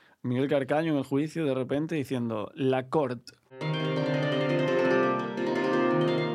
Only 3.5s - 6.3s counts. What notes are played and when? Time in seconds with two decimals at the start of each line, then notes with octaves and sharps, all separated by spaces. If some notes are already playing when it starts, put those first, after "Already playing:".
Already playing: C3
3.61 D#3 F5
3.73 G5
3.80 C3 F5
3.96 D3 G5
4.06 F5
4.14 D3 D#5
4.22 D5
4.32 C3 D#5
4.41 F5
4.49 F3 D#5
4.59 C5
4.68 C3 A4
4.79 A4
4.85 G3
4.90 G4
5.03 A#3
5.19 A#3
5.37 C3 F4
5.46 D#4
5.55 C3 F4
5.64 G4
5.73 A#3 C5
5.91 D#3
6.01 D#5
6.08 A#3 F5
6.18 F5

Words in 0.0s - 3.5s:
Miguel Carcaño en el juicio de repente diciendo la cort